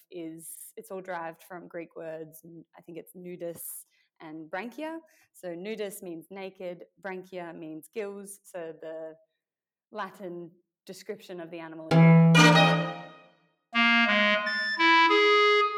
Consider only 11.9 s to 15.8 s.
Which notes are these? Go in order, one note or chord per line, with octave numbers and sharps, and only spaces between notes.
E3
A3 D4 A#4
F2 D#5
A#3
G#3
A6
E4
G#4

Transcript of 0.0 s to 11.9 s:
is, it's all derived from Greek words, I think it's nudus and branchia. So nudus means naked, branchia means gills. So the Latin description of the animal